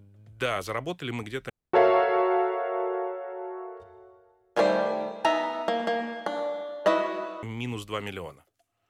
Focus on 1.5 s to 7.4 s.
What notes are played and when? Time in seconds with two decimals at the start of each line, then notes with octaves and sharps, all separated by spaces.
1.73 F#4 A4 A#4 C#5 E5 F5
4.56 D#3 G3 A3 C5 D5
5.25 B3 D#4 E5 A#5
5.68 A#3
5.87 A#3
6.26 D4
6.86 E4 F#4 B4 D#5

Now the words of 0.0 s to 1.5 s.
Да, заработали мы где-то